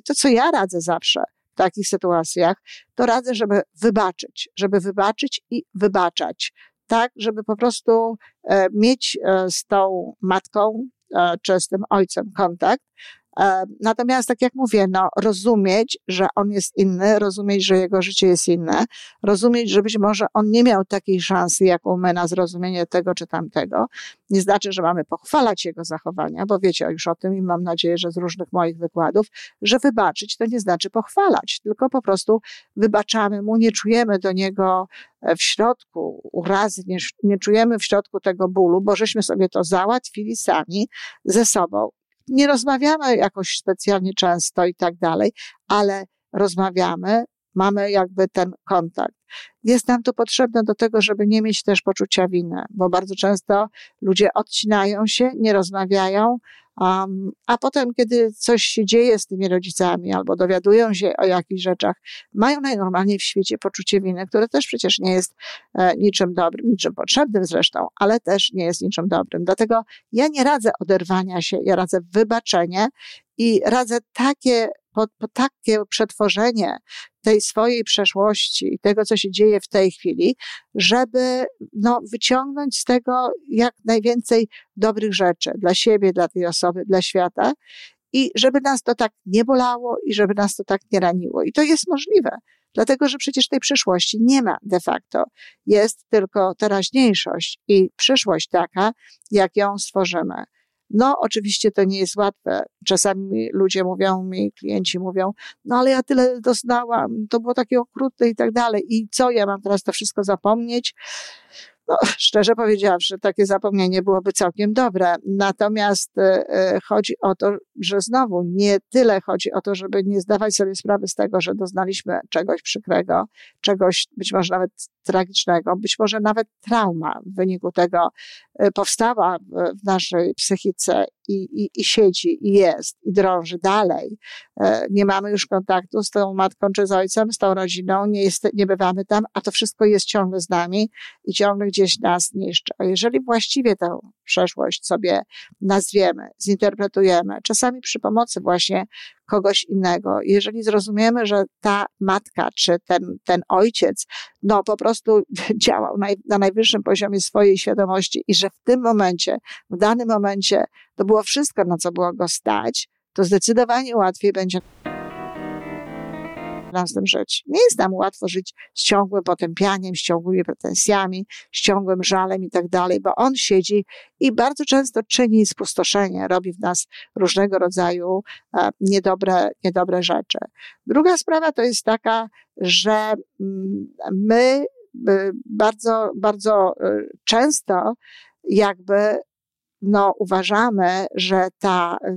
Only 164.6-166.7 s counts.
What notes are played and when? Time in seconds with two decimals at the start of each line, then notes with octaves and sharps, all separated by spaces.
164.86 D#3 G3 B3 D#4 F4
165.10 E4 F#4
165.35 D#3 G3 B3 D#4
165.61 D4 E4
165.86 E3 A3 C4
166.13 D#4
166.25 E4
166.37 E3 A3 C4 D#4 F4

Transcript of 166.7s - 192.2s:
nam z tym żyć. Nie jest nam łatwo żyć z ciągłym potępianiem, z ciągłymi pretensjami, z ciągłym żalem i tak dalej, bo on siedzi i bardzo często czyni spustoszenie, robi w nas różnego rodzaju e, niedobre, niedobre rzeczy. Druga sprawa to jest taka, że mm, my bardzo, bardzo e, często jakby no, uważamy, że ta,